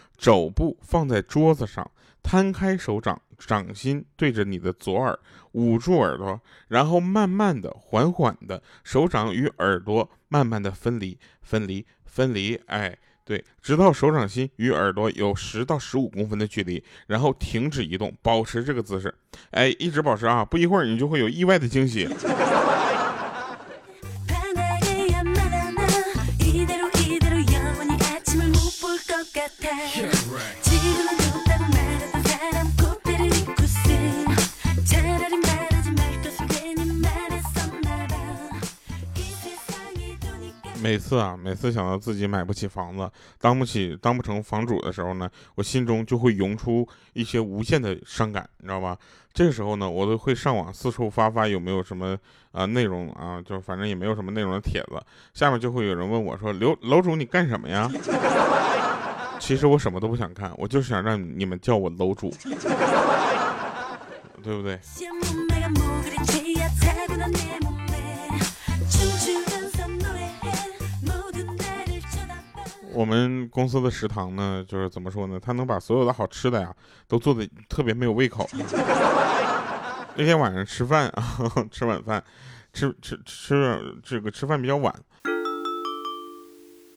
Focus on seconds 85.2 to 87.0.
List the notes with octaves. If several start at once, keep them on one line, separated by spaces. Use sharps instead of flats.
D4 F4 A4 F6
E6
E6
D6
D6